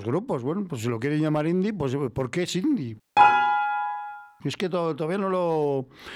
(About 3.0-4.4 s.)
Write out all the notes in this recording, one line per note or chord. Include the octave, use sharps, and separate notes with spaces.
G#5 B5 F6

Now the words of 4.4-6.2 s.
Es que to- todavía no lo,